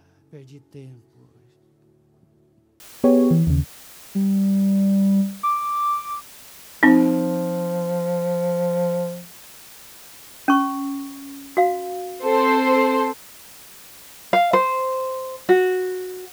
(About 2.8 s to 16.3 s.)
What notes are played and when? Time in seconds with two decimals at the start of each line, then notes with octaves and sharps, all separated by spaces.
3.04 B3 G4 G#4 C#5
3.31 E3
3.47 D#2 C#3
4.15 G3
5.43 D6
6.83 F3 C4 D#4
10.48 C#4 C#6
11.57 F#4 F5
12.25 C4 A4 C5
14.33 F5
14.53 C5
15.49 F#4